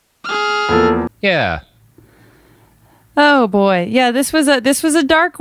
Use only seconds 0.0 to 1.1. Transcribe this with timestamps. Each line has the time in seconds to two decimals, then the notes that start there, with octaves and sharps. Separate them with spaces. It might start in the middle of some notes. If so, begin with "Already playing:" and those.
0.25 G#4 F6
0.69 E2 F3 A#3 A4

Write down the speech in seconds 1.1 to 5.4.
Yeah, Oh boy. Yeah. This was a this was a dark